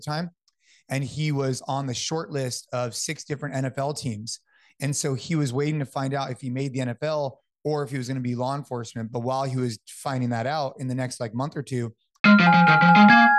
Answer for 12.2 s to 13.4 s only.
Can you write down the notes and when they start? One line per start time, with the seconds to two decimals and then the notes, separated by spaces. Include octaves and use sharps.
12.25 G#3 F6
12.40 F3
12.47 G#5
12.54 F3
12.67 D#3 F6
12.82 F3
12.89 G#5
12.96 G#3
13.10 A#3 G#6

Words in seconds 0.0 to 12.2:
time, and he was on the short list of six different NFL teams. And so he was waiting to find out if he made the NFL or if he was going to be law enforcement. But while he was finding that out in the next like month or two,